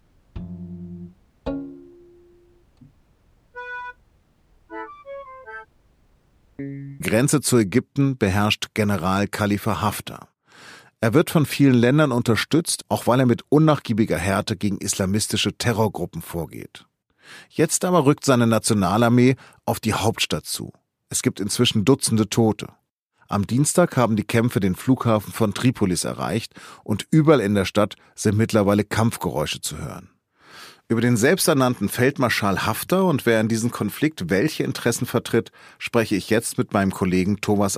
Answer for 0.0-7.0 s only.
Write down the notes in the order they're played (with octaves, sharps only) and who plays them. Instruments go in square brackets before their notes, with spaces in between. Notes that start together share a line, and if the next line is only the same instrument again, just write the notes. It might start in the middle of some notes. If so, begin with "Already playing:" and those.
[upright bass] F#2 F3
[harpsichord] D#3 C#4 [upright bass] F4
[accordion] B4
[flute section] E4 A4 B5 F#6
D6
C#5 C#6
C5
A4 E5 G6
[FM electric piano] C#3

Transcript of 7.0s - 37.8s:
Grenze zu Ägypten beherrscht General Khalifa Haftar. Er wird von vielen Ländern unterstützt, auch weil er mit unnachgiebiger Härte gegen islamistische Terrorgruppen vorgeht. Jetzt aber rückt seine Nationalarmee auf die Hauptstadt zu. Es gibt inzwischen Dutzende Tote. Am Dienstag haben die Kämpfe den Flughafen von Tripolis erreicht und überall in der Stadt sind mittlerweile Kampfgeräusche zu hören. Über den selbsternannten Feldmarschall Haftar und wer in diesem Konflikt welche Interessen vertritt, spreche ich jetzt mit meinem Kollegen Thomas